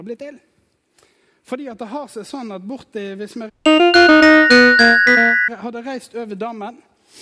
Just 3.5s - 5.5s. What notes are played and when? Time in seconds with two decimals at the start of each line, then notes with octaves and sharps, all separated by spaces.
3.66 D#4 F7
3.79 F4
3.94 F4 F#6
4.09 D#4
4.22 D#4 A#6
4.50 B3 F#6
4.79 A#3 G#6
5.07 B3 B6
5.17 A#3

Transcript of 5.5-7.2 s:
hadde reist over dammen,